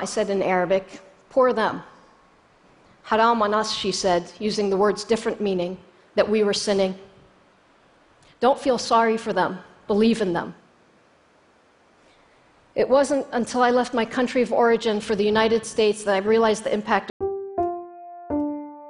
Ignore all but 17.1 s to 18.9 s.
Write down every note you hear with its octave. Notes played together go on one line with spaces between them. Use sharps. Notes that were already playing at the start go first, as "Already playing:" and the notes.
G4
F4
D4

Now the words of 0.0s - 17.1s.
I said in Arabic, poor them. Haram on us, she said, using the words different meaning, that we were sinning. Don't feel sorry for them, believe in them. It wasn't until I left my country of origin for the United States that I realized the impact